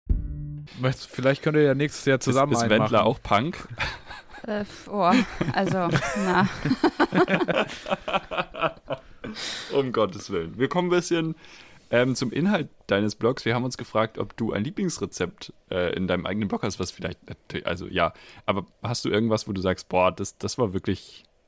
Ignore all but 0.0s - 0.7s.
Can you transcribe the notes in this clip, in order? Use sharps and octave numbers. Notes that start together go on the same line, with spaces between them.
D3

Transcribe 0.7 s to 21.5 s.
vielleicht könnt ihr ja nächstes Jahr zusammen Ist, ist Wendler auch Punk? Äh, oh, also, na. um Gottes Willen. Wir kommen ein bisschen ähm, zum Inhalt deines Blogs. Wir haben uns gefragt, ob du ein Lieblingsrezept äh, in deinem eigenen Blog hast, was vielleicht, also ja, aber hast du irgendwas, wo du sagst, boah, das, das war wirklich